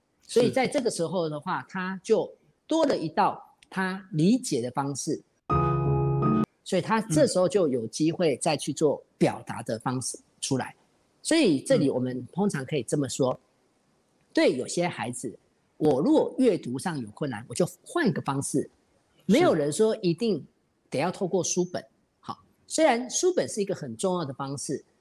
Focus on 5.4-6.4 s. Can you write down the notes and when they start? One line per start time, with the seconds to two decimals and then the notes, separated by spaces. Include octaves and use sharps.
5.49 C#2 C#3 E3 G#3 D#6
5.85 C#2 C#3 E3 G#3
6.21 D#3 F#3 A3 D#6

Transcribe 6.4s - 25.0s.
所以他这时候就有机会再去做表达的方式出来。所以这里我们通常可以这么说：，对有些孩子，我如果阅读上有困难，我就换一个方式。没有人说一定得要透过书本。好，虽然书本是一个很重要的方式，